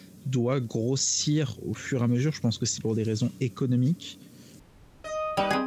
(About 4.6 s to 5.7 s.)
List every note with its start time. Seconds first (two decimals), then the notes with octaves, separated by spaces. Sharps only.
5.04 D#5
5.37 G3 A#3 D#4 B4
5.51 C4 G#4